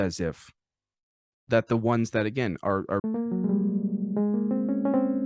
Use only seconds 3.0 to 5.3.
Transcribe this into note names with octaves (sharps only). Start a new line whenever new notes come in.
A3
A#3
F#3
G#3
G3
G#3
A#3
C4
C#4
C#4
C4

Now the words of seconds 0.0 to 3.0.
as if that the ones that again are are